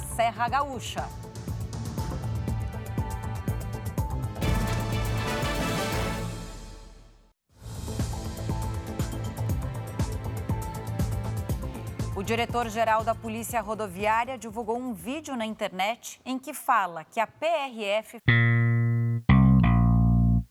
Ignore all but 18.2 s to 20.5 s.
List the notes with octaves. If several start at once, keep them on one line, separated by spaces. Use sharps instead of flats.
A#2
C2
A#1